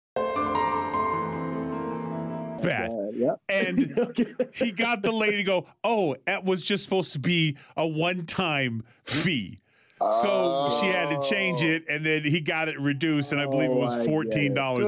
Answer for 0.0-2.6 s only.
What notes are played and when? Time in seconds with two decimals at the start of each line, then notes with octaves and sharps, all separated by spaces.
0.16 A3 C5
0.35 D4 D6
0.46 C6
0.54 A4 A#5
0.74 A4
0.94 A3 C6
1.13 E3
1.32 C4
1.52 A3
1.72 A#3
1.91 E3
2.11 E4
2.30 E4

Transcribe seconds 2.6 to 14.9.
bad. Yeah. and he got the lady to go, oh, that was just supposed to be a one time fee. So she had to change it, and then he got it reduced, and I believe it Oh, was fourteen dollars